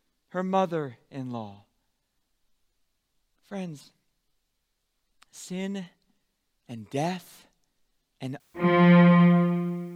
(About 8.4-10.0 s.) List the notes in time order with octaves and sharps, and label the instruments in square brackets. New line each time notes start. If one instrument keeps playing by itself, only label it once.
[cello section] F3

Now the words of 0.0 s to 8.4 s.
her mother in law. Friends, sin and death and